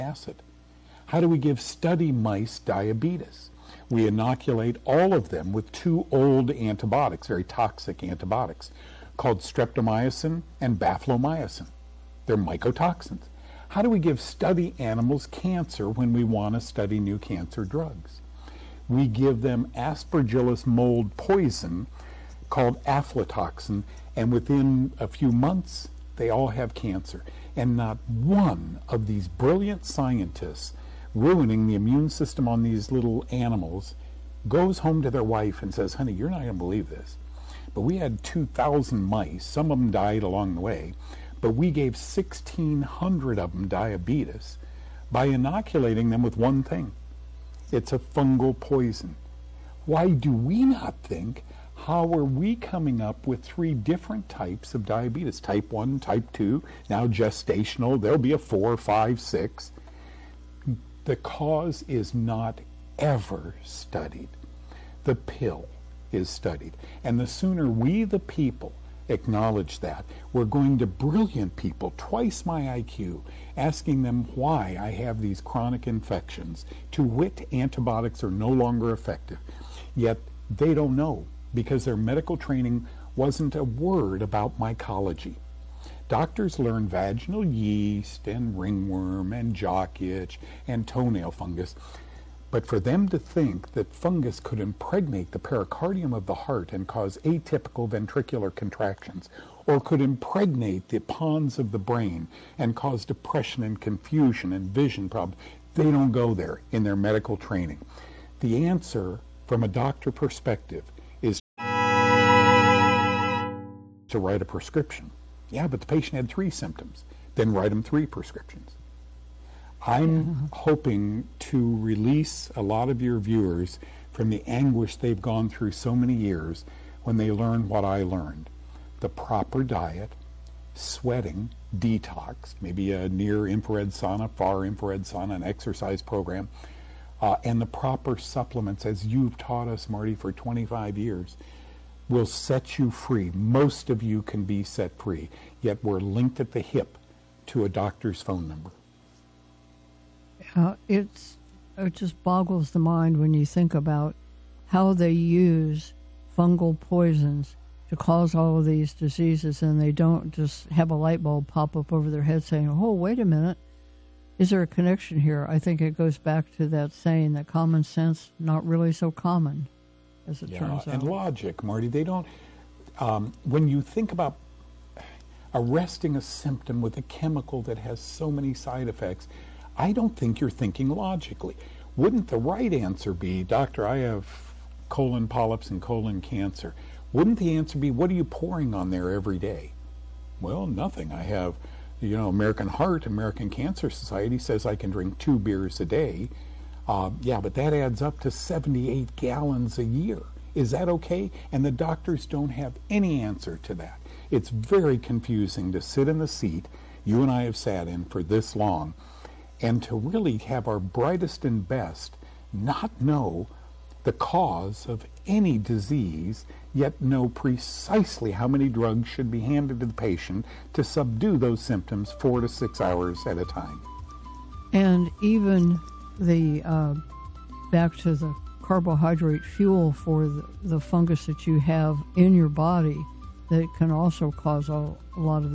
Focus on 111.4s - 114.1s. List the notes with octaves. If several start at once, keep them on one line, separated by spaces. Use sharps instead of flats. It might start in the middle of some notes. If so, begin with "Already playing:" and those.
G2 A#2 B4 G#5 B5 E6